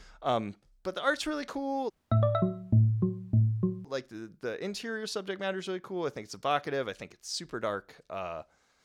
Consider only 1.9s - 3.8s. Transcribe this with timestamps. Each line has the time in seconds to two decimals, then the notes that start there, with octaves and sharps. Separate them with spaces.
2.11 A2 E5
2.23 D5
2.35 E5
2.42 F#3
2.72 A2
3.02 F#3
3.33 A2
3.63 F#3